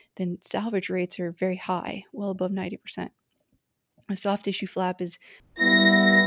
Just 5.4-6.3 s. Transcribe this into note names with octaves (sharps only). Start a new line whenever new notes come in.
G3 B3 E4 A#6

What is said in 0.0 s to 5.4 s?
then salvage rates are very high, well above 90%. A soft tissue flap is